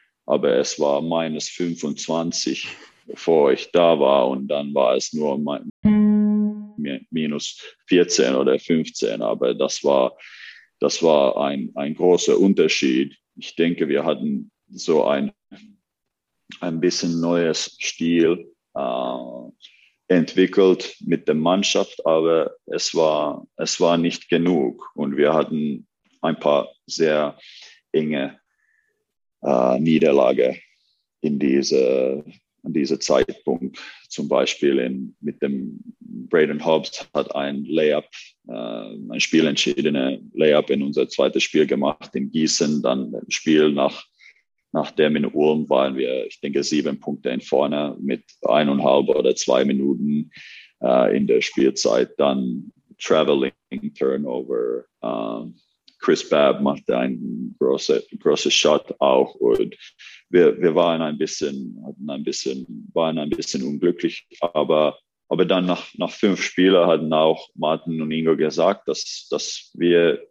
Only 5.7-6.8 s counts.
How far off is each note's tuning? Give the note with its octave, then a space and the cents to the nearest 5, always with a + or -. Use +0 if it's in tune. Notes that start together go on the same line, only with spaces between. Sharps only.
G#3 +15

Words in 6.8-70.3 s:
minus 14 oder 15, aber das war, das war ein, ein großer Unterschied. Ich denke, wir hatten so ein, ein bisschen neues Stil. Äh, entwickelt mit der Mannschaft, aber es war, es war nicht genug und wir hatten ein paar sehr enge äh, Niederlage in diese, an diesem Zeitpunkt. Zum Beispiel in, mit dem Braden Hobbs hat ein Layup, äh, ein spielentscheidende Layup in unser zweites Spiel gemacht in Gießen, dann ein Spiel nach Nachdem in Ulm waren wir, ich denke, sieben Punkte in vorne mit eineinhalb oder zwei Minuten äh, in der Spielzeit. Dann Traveling Turnover. Äh, Chris Babb machte einen großen, großen Shot auch und wir, wir waren ein bisschen, hatten ein bisschen, waren ein bisschen unglücklich, aber aber dann nach, nach fünf Spielen hatten auch Martin und Ingo gesagt, dass, dass wir,